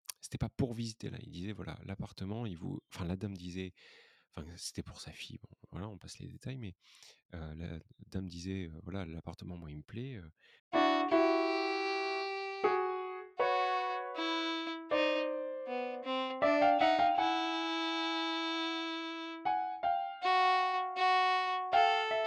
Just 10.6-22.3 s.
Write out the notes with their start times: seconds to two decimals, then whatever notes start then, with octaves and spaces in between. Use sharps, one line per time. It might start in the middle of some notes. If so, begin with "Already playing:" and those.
10.73 D4 E4 F#4
11.11 E4 F#4 G4
12.64 F#4 G#4
13.39 F#4 B4 C#5
14.16 E4
14.91 D#4 C5 D5
15.67 B3
16.04 C4
16.42 D4 D5 E5
16.61 F5 G5
16.80 D#4 E5 F#5
16.99 F5 G5
17.18 E4 F#5 G#5
19.45 F#5 G#5
19.83 F5 G5
20.22 F#4
20.97 F#4
21.73 A4 F5 G5
22.11 E5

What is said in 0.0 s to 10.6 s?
c'était pas pour visiter là. Il disait voilà, l'appartement, il vous enfin la dame disait enfin c'était pour sa fille, bon voilà, on passe les détails, mais la dame disait, «Voilà, l'appartement, moi, il me plaît,